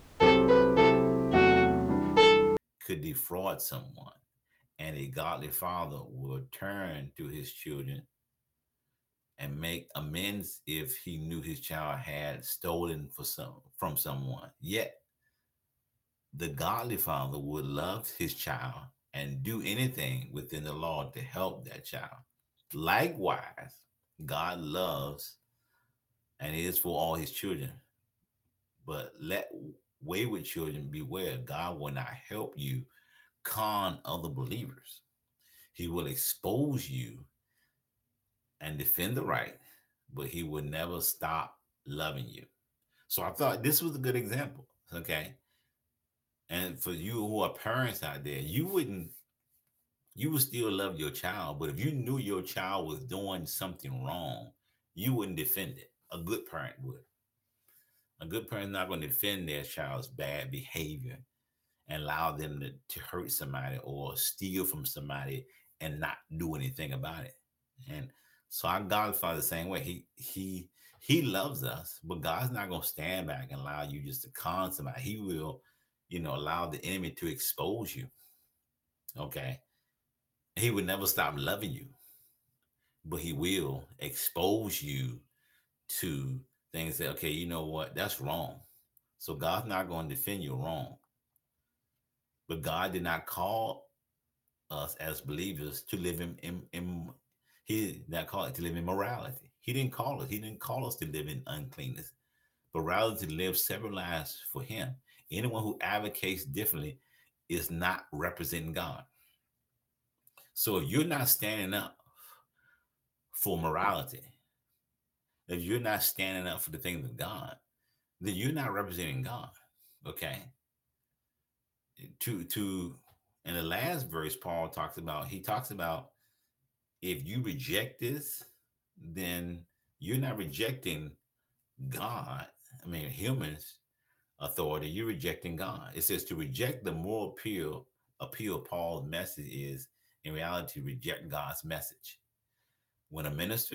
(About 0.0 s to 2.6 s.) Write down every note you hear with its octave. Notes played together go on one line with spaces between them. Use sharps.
C2 C3 F#3 C4 G4 A4
B4
C3 F#3 C4 E4 G4 A4
E2 C3 F#3 A3 F#4
E3 G3 D4
A4